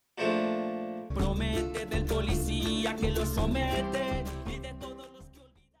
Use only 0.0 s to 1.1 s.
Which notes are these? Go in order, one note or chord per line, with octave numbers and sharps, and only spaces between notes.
A#2 F3 A3 D4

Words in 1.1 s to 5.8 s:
promete, del policía que los somete y de todo